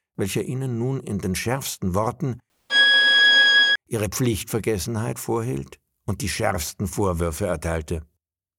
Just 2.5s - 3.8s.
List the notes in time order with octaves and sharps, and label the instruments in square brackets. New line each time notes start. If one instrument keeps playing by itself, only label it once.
[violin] G#6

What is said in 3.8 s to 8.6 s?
ihre Pflichtvergessenheit vorhielt und die schärfsten Vorwürfe erteilte.